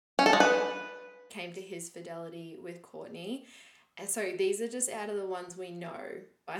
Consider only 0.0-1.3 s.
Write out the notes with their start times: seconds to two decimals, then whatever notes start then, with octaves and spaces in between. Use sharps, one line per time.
0.19 C#4
0.26 A4
0.33 G#3
0.40 B4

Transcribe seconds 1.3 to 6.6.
came to his fidelity with Kourtney. And so these are just out of the ones we know, by